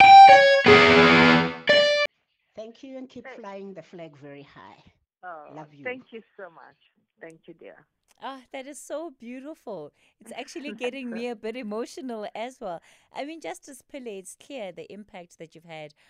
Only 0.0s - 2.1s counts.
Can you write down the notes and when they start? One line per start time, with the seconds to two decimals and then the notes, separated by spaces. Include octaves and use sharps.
0.01 G5
0.29 C#5
0.67 B3 G#4
1.70 D5